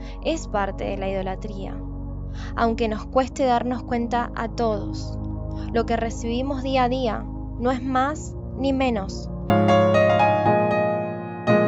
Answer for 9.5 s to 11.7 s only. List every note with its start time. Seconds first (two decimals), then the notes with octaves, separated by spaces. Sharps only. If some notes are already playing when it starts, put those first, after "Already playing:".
Already playing: G#2 F3 G#3 C#5 F5
9.68 C#5 F5
9.94 D#5
10.09 F5
10.19 D#5 G#5
10.45 A#2 F3 G#3 D#5 G#5
10.71 D#5
11.47 A#2 F3 G#3 D#5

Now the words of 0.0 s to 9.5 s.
es parte de la idolatría aunque nos cueste darnos cuenta a todos. Lo que recibimos día a día no es más ni menos